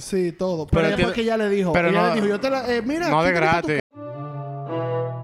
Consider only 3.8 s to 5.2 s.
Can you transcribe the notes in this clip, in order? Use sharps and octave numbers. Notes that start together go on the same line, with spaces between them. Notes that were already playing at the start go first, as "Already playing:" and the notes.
A2 D4
B2
C#3
D3
C#3
B2 E3